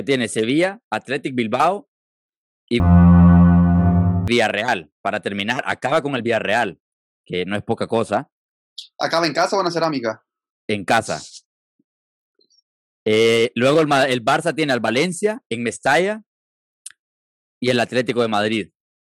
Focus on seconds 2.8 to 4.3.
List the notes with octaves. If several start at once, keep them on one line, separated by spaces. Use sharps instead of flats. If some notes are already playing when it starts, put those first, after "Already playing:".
Already playing: F2
G2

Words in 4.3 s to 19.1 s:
Villarreal. Para terminar, acaba con el Villarreal, que no es poca cosa. ¿Acaba en casa o en la cerámica? En casa. Eh, luego el, el, Barça tiene al Valencia en Mestalla y el Atlético de Madrid.